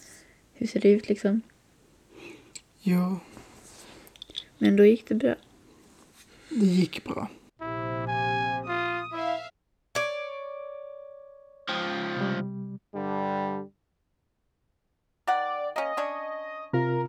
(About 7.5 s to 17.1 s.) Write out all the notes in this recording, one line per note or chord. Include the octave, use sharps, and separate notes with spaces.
A#1 C3 E4
G#5
F4 D#6
E4 E5 F5
C#5 D5
C#2 F3 G5 D#6
C3 G3
G2 D3 G3
D#3 D5 F#5
A#3 C#4 D#5
C#4 D4 C#5
C3 F4 A#4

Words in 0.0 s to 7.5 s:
hur ser det ut liksom. Ja, Men då gick det bra. det gick bra.